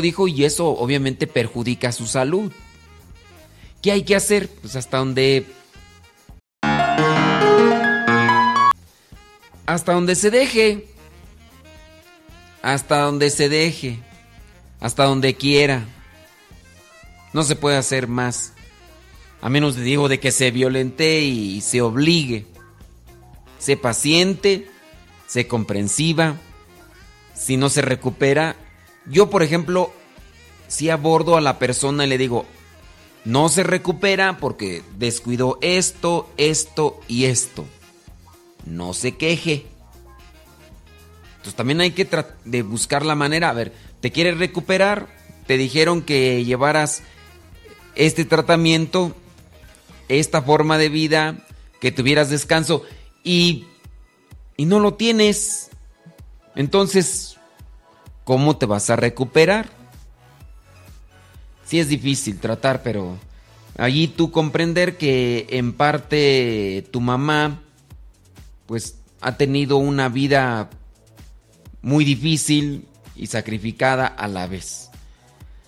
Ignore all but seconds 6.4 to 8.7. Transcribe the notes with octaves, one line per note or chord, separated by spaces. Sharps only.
D2
F5
D#3
C2
G#4
A#3
F5
G#6
A#2
B5
C#6